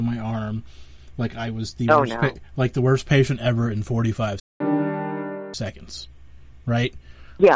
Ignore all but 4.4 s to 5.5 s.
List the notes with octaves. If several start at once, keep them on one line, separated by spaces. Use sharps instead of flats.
D#3 G3 D4